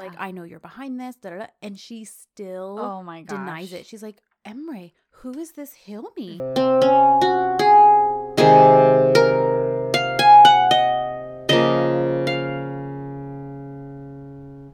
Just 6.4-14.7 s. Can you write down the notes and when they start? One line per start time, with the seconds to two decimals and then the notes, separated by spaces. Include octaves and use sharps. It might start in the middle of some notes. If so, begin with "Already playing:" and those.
Already playing: C3
6.56 C4
6.82 C#4
7.21 F#4
7.59 G#4
8.37 C3 D#3 G#3 G#4
9.15 A#4
9.94 F5
10.19 G#5
10.45 F#5
10.71 D#5
11.49 C#3 F3 A#3 D#5
12.27 F5